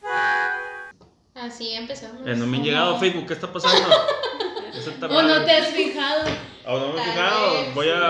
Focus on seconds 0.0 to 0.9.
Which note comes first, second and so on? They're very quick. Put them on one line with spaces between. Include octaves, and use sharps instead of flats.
G#4 B4 F#4 G#5 G5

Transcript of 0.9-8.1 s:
Así empezamos. Eh, no me han llegado a Facebook, ¿qué está pasando? o no te has fijado. O no me he fijado, voy a...